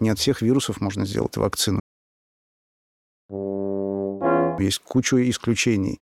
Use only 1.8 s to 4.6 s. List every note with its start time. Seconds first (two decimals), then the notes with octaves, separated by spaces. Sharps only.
3.31 G2
4.22 E2 E3 C#4 F4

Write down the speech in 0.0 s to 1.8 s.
Не от всех вирусов можно сделать вакцину.